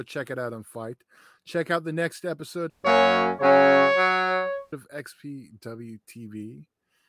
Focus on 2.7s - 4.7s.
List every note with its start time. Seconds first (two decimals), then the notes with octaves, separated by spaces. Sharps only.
2.85 F#2 F#3 A#3 C#4 C#5
3.40 C#3 F#3 C#4 C#5
3.96 F#3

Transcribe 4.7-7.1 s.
of XPW TV,